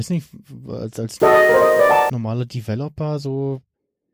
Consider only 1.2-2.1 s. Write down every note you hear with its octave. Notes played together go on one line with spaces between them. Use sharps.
F#4 A4 D#5
D#5
A#4 C5
D#5
B4 D5
F#5 A5 A#5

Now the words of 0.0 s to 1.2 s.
weiß nicht, als, als